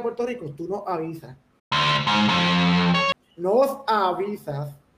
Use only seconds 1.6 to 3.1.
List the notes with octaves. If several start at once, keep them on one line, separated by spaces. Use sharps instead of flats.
D2
G#2
F2
C#5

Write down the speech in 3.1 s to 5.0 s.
Nos avisas.